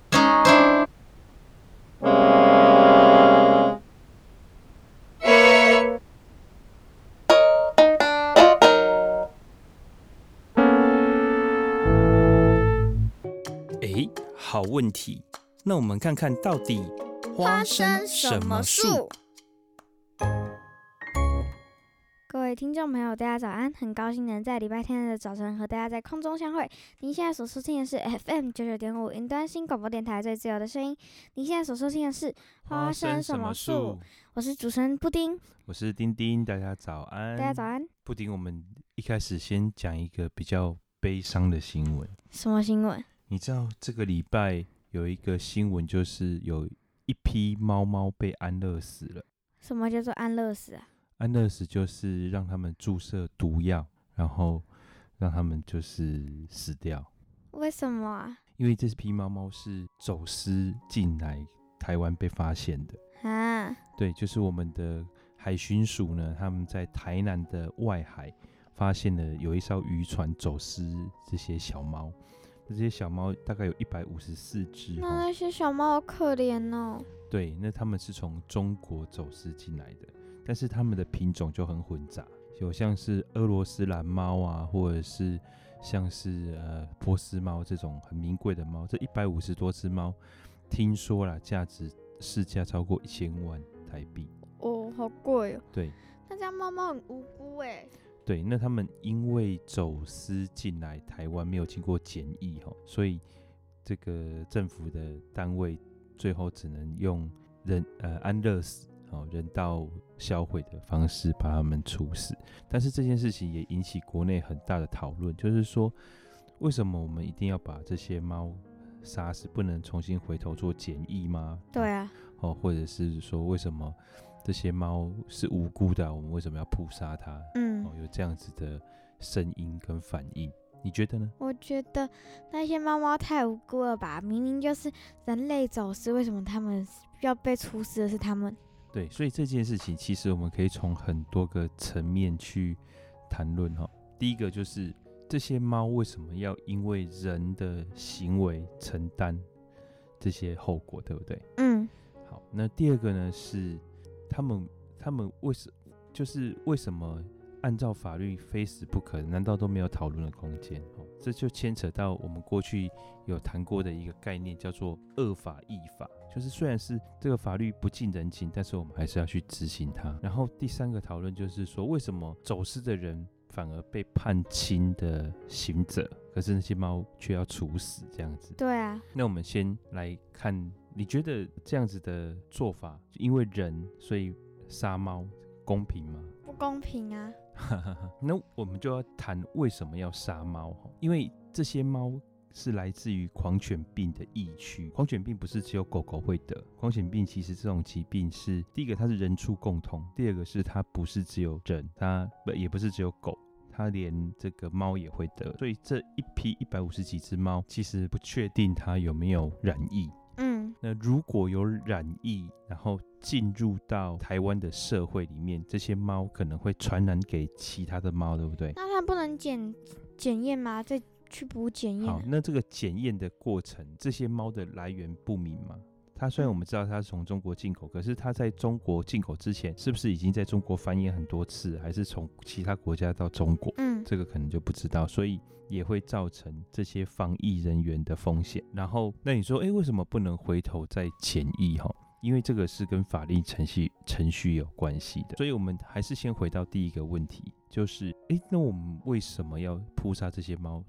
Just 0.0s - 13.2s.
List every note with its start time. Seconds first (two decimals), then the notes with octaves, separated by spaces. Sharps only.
0.12 G#3 C#4 D#4
0.45 D4 E4 C5
2.04 C3 G3 G#3 A#3 C#4 F5
5.25 A#3 B4 C#5 E5 C#7
7.30 A#4 C#5 D#5
7.78 D#4
8.00 D4
8.36 F4 F#4 A4 D5 D#5
8.62 F#3 C4 D#4 A#4
10.57 A#3 B3 C#4 A4
11.85 G#1 A2 E3